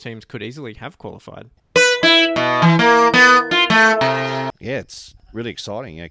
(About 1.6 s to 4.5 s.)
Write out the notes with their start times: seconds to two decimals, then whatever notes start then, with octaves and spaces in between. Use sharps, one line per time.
1.76 B4
2.03 E4
2.36 B2
2.62 E3
2.79 A#3
3.14 B3
3.51 F4
3.70 A3
4.01 C3